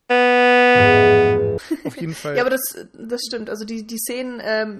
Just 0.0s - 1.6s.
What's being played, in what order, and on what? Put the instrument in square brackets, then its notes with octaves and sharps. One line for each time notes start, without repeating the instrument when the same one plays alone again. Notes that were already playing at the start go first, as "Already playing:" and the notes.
[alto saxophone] B3
[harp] A1 F2 G#2